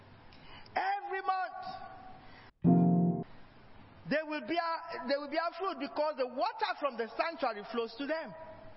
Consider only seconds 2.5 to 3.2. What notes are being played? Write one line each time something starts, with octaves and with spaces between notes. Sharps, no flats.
F2 C3 D#3 F3 A#3 F4